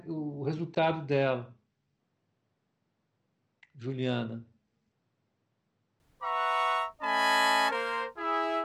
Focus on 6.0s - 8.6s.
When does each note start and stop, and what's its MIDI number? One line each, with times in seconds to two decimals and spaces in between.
6.22 6.85 71
6.22 6.85 76
6.22 6.85 78
6.22 6.85 82
6.22 6.85 85
7.02 7.70 57
7.02 7.70 61
7.02 7.70 75
7.02 7.70 80
7.02 7.70 81
7.02 7.70 83
7.71 8.06 58
7.71 8.06 70
7.71 8.06 72
8.17 8.61 64
8.17 8.61 68
8.17 8.61 76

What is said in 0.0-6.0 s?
o resultado dela. Juliana.